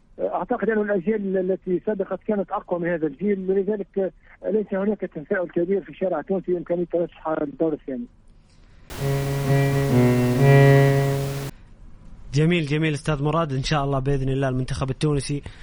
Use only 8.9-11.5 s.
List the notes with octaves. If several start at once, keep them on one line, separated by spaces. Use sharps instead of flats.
C#3
C#3
B2
C#3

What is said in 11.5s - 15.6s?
جميل جميل أستاذ مراد. إن شاء الله بإذن الله المنتخب التونسي